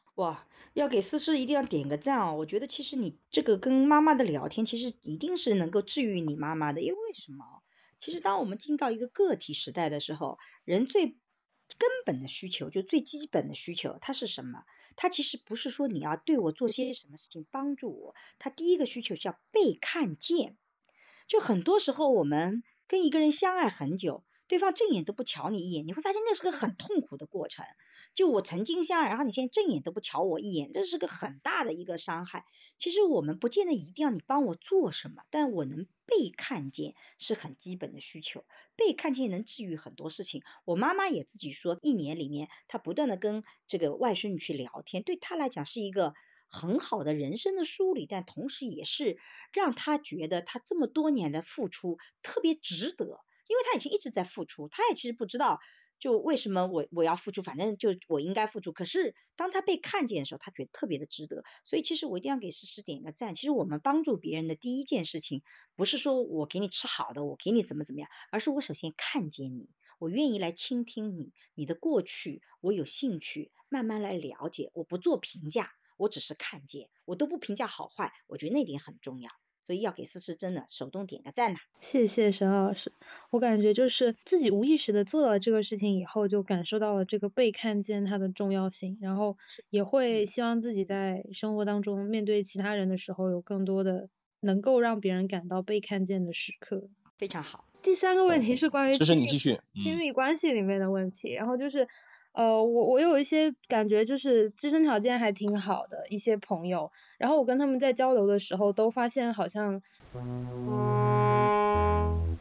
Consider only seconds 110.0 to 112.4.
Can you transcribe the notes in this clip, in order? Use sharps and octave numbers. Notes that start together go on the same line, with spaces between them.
B2
G#3
E2